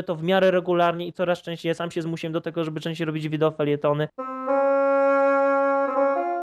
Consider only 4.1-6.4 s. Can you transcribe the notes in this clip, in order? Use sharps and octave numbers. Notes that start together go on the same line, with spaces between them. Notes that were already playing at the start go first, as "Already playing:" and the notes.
C4
C#4
C4
C#4
F4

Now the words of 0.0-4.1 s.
to w miarę regularnie i coraz częściej. Ja sam się zmusiłem do tego, żeby częściej robić wideofelietony.